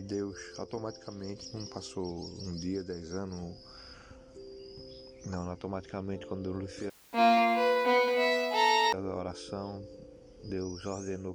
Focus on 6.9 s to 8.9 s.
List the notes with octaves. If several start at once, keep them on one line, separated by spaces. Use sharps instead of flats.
A#3 F4
B4
B3
E5
A4 A#5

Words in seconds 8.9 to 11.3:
a oração, Deus ordenou